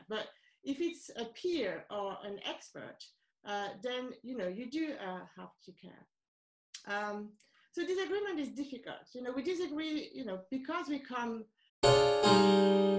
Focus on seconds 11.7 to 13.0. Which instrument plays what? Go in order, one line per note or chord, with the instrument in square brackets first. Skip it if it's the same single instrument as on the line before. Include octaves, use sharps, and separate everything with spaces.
[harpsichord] D4 F4 G#4 C#5
G3 D#4 F4 G#4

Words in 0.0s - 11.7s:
But if it's a peer or an expert, uh, then you know you do uh, have to care. Um, so disagreement is difficult. You know, we disagree, you know, because we come